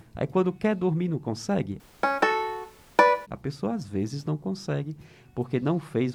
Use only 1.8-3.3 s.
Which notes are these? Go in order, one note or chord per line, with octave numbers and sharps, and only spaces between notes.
C#4
F#4 A4
B4 D5